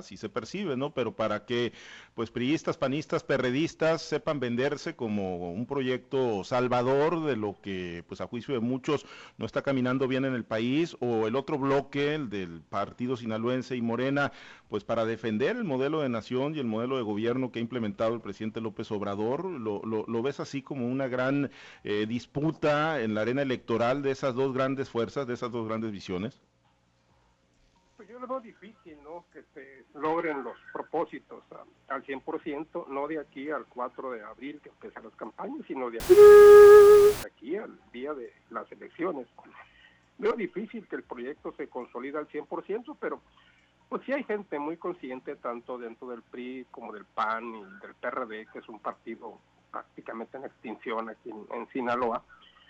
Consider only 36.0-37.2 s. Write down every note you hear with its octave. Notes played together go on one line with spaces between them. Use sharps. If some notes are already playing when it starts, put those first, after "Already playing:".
F#4
G#4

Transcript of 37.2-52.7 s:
aquí al día de las elecciones. Veo difícil que el proyecto se consolida al 100%, pero pues sí hay gente muy consciente tanto dentro del PRI como del PAN y del PRD, que es un partido prácticamente en extinción aquí en, Sinaloa,